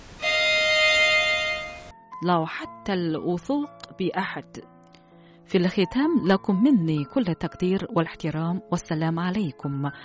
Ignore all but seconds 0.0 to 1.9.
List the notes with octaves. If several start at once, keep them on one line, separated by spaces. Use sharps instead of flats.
D#5 F5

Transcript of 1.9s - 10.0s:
لو حتى الوثوق بأحد. في الختام لكم مني كل التقدير والاحترام والسلام عليكم.